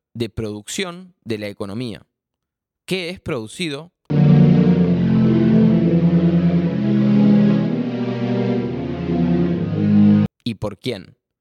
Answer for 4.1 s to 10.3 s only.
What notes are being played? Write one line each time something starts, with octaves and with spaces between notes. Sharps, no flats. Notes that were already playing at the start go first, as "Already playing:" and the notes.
Already playing: F2 D3 F#3 A#3
F2 C3 E3 A3
F2 C#3 E3
C3 E3 G#3 C#4
B2 G3 A#3
E2 C#3 F3
G#2 D#3 G#3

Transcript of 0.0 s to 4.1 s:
de producción de la economía. ¿Qué es producido